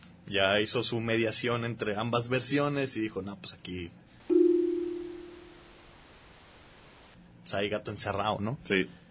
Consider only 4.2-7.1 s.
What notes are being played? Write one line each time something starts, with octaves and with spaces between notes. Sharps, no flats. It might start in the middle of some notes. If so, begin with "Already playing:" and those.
D#4 F4 F#4